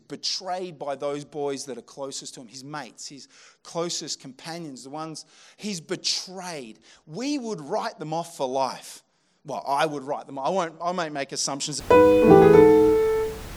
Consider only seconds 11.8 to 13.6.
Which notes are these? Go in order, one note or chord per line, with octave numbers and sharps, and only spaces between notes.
G#2 B4
A3
E3 G4
G#4
G#2 A4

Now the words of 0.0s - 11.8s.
betrayed by those boys that are closest to him, his mates, his closest companions, the ones he's betrayed. We would write them off for life. Well, I would write them. I won't. I won't make assumptions